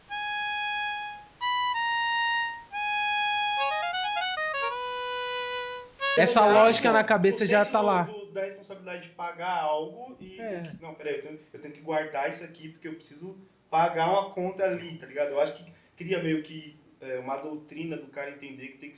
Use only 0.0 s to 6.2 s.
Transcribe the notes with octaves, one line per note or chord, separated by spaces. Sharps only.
G#5
B5
A#5
G#5
C#5
D#5
F5
F#5
G#5
F5
F#5
D#5
C#5
A#4
B4
C#5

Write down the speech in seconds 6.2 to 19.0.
Essa lógica na cabeça já tá lá. do- da responsabilidade de pagar algo e. É. Não, peraí, eu tenho, eu tenho que guardar isso aqui porque eu preciso pagar uma conta ali, tá ligado? Eu acho que cria meio que é, uma doutrina do cara entender que tem que